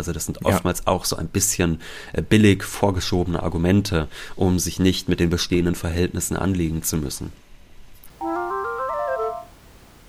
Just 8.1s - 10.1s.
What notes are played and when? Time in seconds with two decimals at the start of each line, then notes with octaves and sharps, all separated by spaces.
8.21 E4 G5 A#5
8.36 F4 A#5 D6
8.50 G4 C6 E6
8.64 A#4 D6 F6
8.78 C5 C6 E6
8.89 E5 A#5 D6
8.94 D5
8.99 F5
9.08 C5 E5
9.18 A4
9.23 F5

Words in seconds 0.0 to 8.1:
Also das sind oftmals ja. auch so ein bisschen äh, billig vorgeschobene Argumente, um sich nicht mit den bestehenden Verhältnissen anlegen zu müssen.